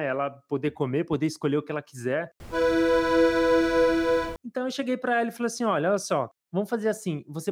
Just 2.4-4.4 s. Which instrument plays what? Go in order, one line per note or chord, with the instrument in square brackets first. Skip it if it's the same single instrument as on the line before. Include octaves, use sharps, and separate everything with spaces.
[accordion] E4 B4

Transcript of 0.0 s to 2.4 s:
Ela poder comer, poder escolher o que ela quiser.